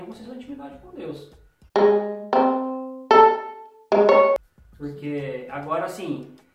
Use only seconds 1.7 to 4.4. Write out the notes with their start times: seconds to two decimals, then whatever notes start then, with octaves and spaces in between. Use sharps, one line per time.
1.76 G#3
2.33 C4
3.11 A4
3.92 G#3
4.09 C#5